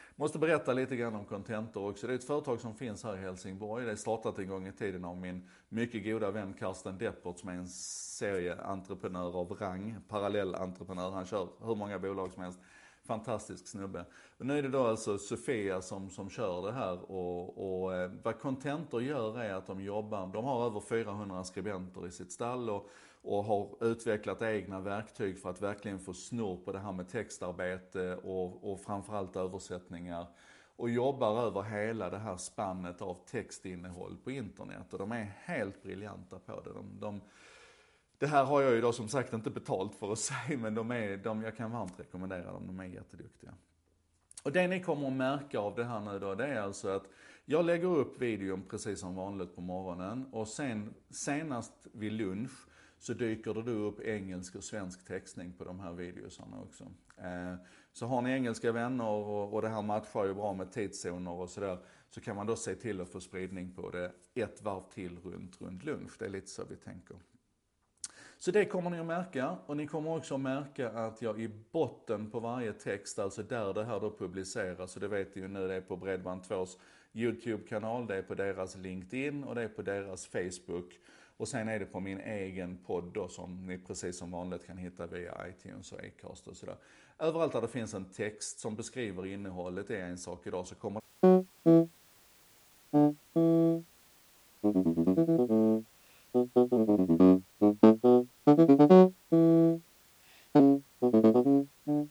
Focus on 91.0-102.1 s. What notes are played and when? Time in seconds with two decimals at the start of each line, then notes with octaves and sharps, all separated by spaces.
91.23 F#3
91.66 E3
92.94 D3
93.36 E3
94.64 G#2
94.74 F#2
94.85 E2
94.96 E2
95.06 F#2
95.17 E3
95.28 E3
95.38 B2
95.49 A2
96.34 B2
96.56 B2
96.72 B2
96.77 A2
96.88 G#2
96.98 F#2
97.08 E2
97.19 F#2
97.62 G#2
97.83 A2
98.04 B2
98.47 D3
98.58 E3
98.68 C#3
98.79 D3
98.90 F#3
99.32 E3
100.55 D3
100.60 C#3
101.02 B2
101.14 A2
101.24 A2
101.34 B2
101.45 C#3
101.87 D3